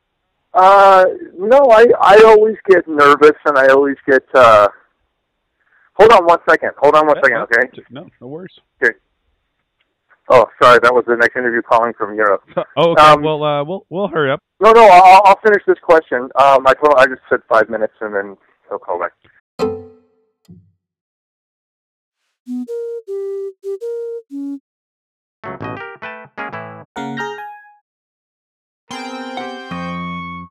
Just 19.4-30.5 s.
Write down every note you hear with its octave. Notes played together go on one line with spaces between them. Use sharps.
B3 C4 A4
B3
A#4
G4
G4
A#4
C#4
C#2 F#3 A3
A1 B2 D#5
G4 A#4
A3 B4 G5 A5
G#3 A#3 C#4 G#4 A#4
A2 E3 E4
C#3 A#3 A#4 F#5
G#4 A#5 F6 G6 A#6
G#5
B3 C4 G#4 A#4 G5
G4 F#5
F2 F3 D#5 C#6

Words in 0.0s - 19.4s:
Uh, no, I I always get nervous and I always get. uh Hold on one second. Hold on one yeah, second, okay? No, no worries. Okay. Oh, sorry, that was the next interview calling from Europe. oh, okay. Um, well, uh, we'll we'll hurry up. No, no, I'll, I'll finish this question. Um, I told I just said five minutes and then he'll call back